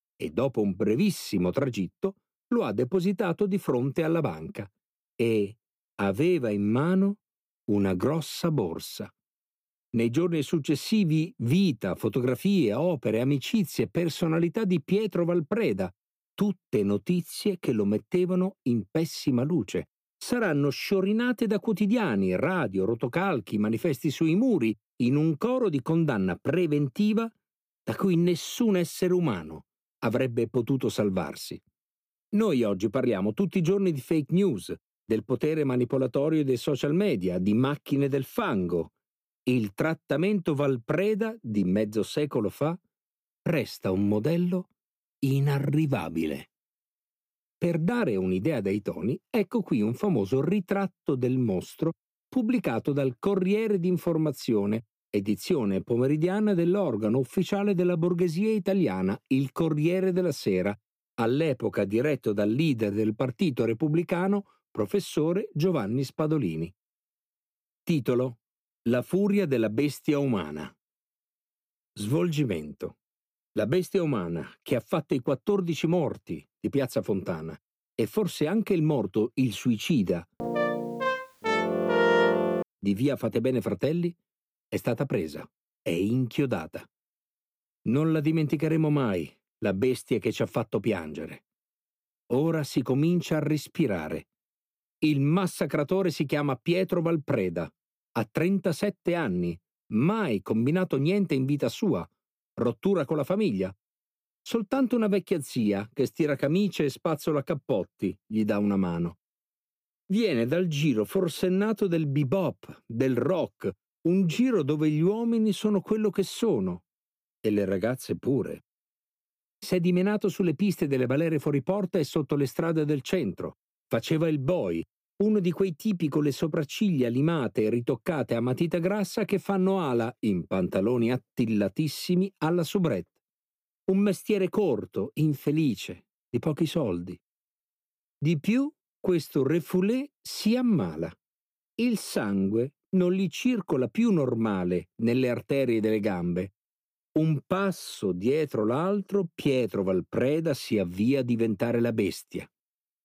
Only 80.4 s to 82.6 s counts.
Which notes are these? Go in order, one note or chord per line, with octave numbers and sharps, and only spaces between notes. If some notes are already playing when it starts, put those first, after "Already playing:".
Already playing: D3 F3 A#3 D4
D5
C5
G2 F3 A3 D4 A4
A#4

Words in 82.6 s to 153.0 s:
di Via Fate Bene Fratelli, è stata presa, è inchiodata. Non la dimenticheremo mai, la bestia che ci ha fatto piangere. Ora si comincia a respirare. Il massacratore si chiama Pietro Valpreda, ha 37 anni mai combinato niente in vita sua, rottura con la famiglia. Soltanto una vecchia zia che stira camicie e spazzola cappotti gli dà una mano. Viene dal giro forsennato del bebop, del rock, un giro dove gli uomini sono quello che sono, e le ragazze pure. Si è dimenato sulle piste delle balere fuori porta e sotto le strade del centro. Faceva il boy, uno di quei tipi con le sopracciglia limate e ritoccate a matita grassa che fanno ala, in pantaloni attillatissimi, alla soubrette. Un mestiere corto, infelice, di pochi soldi. Di più, questo refoulé si ammala. Il sangue non gli circola più normale nelle arterie delle gambe. Un passo dietro l'altro, Pietro Valpreda si avvia a diventare la bestia.